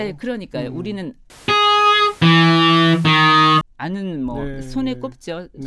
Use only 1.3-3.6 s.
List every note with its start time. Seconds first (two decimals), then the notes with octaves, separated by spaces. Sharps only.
1.49 G#4
2.22 E3
3.05 D#3